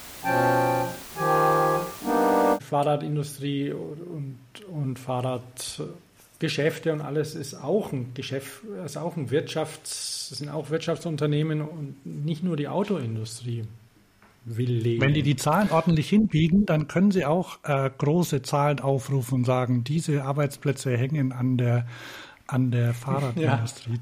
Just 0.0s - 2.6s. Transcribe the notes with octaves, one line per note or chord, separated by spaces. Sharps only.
B2 F3 C#4 G5 A5
D#3 F3 G4 G#5
G3 A#3 B3 D4 D#4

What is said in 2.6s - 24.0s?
Fahrradindustrie und, und Fahrradgeschäfte und alles ist auch ein Geschäft, ist auch ein Wirtschafts, sind auch Wirtschaftsunternehmen und nicht nur die Autoindustrie will leben. Wenn die die Zahlen ordentlich hinbiegen, dann können sie auch äh, große Zahlen aufrufen und sagen, diese Arbeitsplätze hängen an der, an der Fahrradindustrie ja.